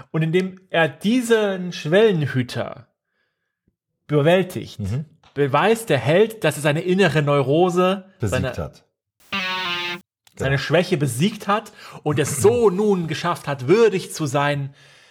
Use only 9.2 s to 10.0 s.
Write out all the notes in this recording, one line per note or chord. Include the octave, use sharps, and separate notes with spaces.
G3
F#3
F3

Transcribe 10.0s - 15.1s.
seine Schwäche besiegt hat und es so nun geschafft hat, würdig zu sein,